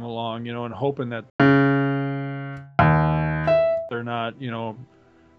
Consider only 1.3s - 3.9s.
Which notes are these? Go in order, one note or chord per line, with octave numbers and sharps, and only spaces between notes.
C#3
D#2
E5